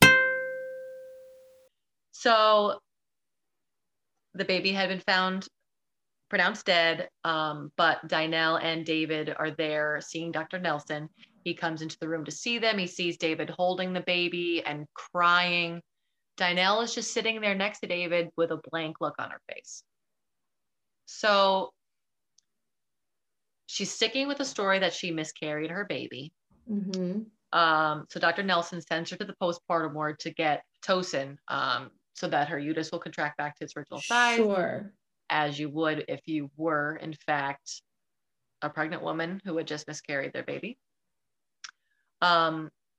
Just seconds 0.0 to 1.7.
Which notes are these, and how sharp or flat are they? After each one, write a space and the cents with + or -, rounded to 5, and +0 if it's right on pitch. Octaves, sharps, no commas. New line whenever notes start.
C5 -5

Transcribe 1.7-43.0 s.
So the baby had been found pronounced dead, um, but Dynel and David are there seeing Dr. Nelson. He comes into the room to see them. He sees David holding the baby and crying. Dynel is just sitting there next to David with a blank look on her face. So she's sticking with the story that she miscarried her baby. hmm Um, so Dr. Nelson sends her to the postpartum ward to get Pitocin um, so that her uterus will contract back to its original size, Sure. As you would if you were, in fact, a pregnant woman who had just miscarried their baby. Um,